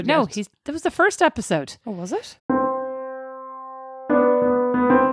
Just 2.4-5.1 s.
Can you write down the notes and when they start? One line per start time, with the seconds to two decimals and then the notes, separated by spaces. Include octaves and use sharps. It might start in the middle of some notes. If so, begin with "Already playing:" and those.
2.50 C4
4.09 B3 D4
4.42 B3
4.74 B3
4.90 C4